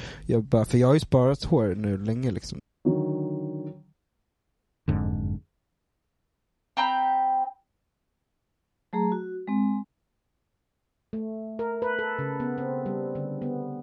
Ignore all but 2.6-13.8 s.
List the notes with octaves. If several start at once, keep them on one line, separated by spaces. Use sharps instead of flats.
D3 D#3 F#3
F#1 F2 G#2 D3
C4 G5 A#5 B5
F#3 A3 G#4 A#5
F#4
G#3 C4
A3
A#4
B4
A4
C#3
B3
C4
G3
D3
B3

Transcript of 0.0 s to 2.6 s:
jag bara, för jag har ju sparat hår nu länge liksom.